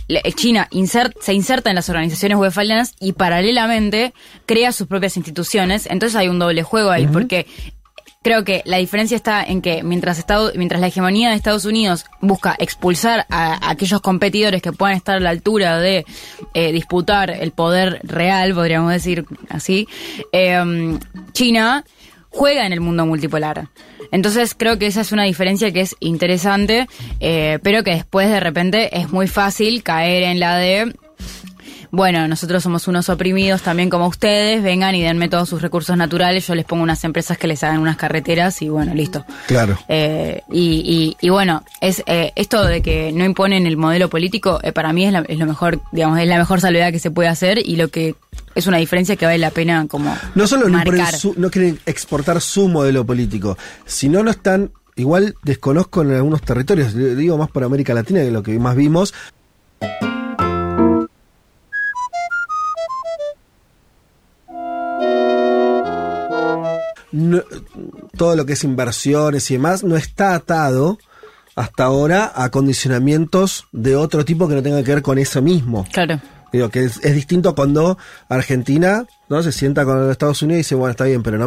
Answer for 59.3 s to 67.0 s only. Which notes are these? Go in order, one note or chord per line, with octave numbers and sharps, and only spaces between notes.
D#5 E5 F#5
A#3 C4 A#4
F2 F4 E6
A#3 E4
G#6
B5
F5
F6
D#6
E5
C6
E5
D5
C4 E4 F5
B3 F#4 D#5
F2 G#4
E3 A#4
E5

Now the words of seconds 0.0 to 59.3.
China insert- se inserta en las organizaciones westfalianas y paralelamente crea sus propias instituciones, entonces hay un doble juego ahí, porque Creo que la diferencia está en que mientras, Estado, mientras la hegemonía de Estados Unidos busca expulsar a, aquellos competidores que puedan estar a la altura de eh, disputar el poder real, podríamos decir así, eh, China juega en el mundo multipolar. Entonces creo que esa es una diferencia que es interesante, eh, pero que después de repente es muy fácil caer en la de bueno, nosotros somos unos oprimidos también como ustedes, vengan y denme todos sus recursos naturales, yo les pongo unas empresas que les hagan unas carreteras y bueno, listo. Claro. Eh, y, y, y bueno, es eh, esto de que no imponen el modelo político, eh, para mí es, la- es lo mejor, digamos, es la mejor salvedad que se puede hacer y lo que es una diferencia que vale la pena como No solo no, marcar. quieren exportar su modelo político, sino no están. Igual desconozco en algunos territorios, digo más por América Latina, que lo que más vimos,